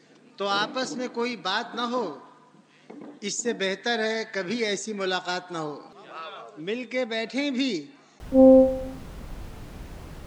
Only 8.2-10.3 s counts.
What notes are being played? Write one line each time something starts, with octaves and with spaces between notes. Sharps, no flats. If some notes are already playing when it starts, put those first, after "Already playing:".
C4